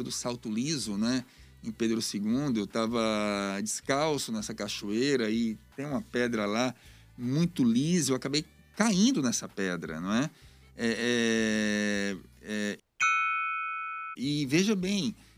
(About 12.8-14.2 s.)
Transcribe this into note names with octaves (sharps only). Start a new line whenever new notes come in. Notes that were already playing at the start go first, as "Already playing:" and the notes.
E6 F#6 C#7 D#7 G7